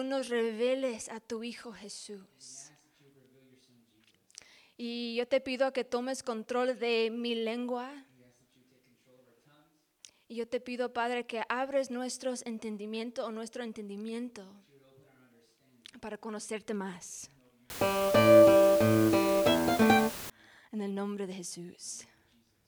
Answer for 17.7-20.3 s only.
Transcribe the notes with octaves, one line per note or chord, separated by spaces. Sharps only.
G3
A2 D5
G3
A2
G3
E2 E5
F5
D3 A3
G5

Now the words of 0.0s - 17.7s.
nos reveles a tu Hijo Jesús. Y yo te pido que tomes control de mi lengua. Y yo te pido, Padre, que abres nuestros entendimiento o nuestro entendimiento para conocerte más.